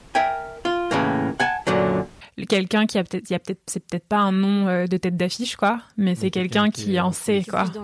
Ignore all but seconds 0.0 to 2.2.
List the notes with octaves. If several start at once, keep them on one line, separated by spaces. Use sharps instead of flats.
A#4 E5 G5 G#5
F4
A2 C#3 E3 A#3
F#5 G#5 A5
F#2 A#2 D3 F#3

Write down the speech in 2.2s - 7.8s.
quelqu'un qui a peut-être, il y a peut-être, c'est peut-être pas un nom euh, de tête d'affiche quoi, mais c'est quelqu'un quelqu'un qui en sait qui quoi,